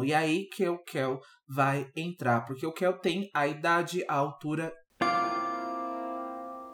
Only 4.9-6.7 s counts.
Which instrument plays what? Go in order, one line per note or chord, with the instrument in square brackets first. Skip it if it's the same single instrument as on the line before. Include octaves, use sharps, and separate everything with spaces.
[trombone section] A#3 C4 E4 [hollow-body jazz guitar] F4 [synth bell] D6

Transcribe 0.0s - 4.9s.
E aí que o Kel vai entrar, porque o Kel tem a idade, a altura